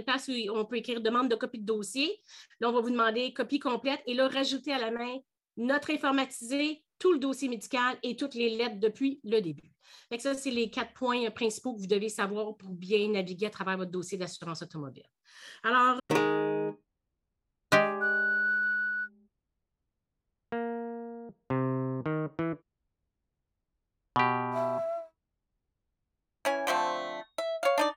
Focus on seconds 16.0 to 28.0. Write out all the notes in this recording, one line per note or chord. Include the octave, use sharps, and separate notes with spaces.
D#3 G#3
G#3 G4 D5
F#6
A#3
C3
D#3
E3
B2 G4
E5
E3 C#4 G#5
D3 F3 A3 C4
E5
C#5 F5
D4 D#4 D5